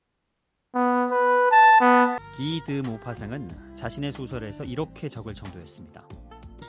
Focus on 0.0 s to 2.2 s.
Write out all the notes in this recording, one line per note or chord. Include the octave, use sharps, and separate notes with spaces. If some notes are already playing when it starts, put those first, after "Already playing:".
B3
B4
A5
B3